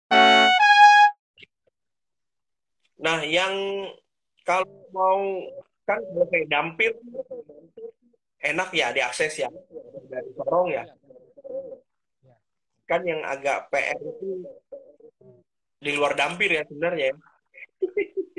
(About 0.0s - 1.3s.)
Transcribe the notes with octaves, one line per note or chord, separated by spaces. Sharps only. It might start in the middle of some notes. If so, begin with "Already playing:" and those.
A3 C#4 F#4 F#5
G#5